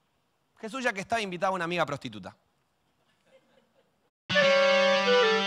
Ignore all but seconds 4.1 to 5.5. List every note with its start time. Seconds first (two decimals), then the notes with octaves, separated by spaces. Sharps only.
4.31 F#3 D5
4.41 G3 C#5
5.06 B4
5.23 A4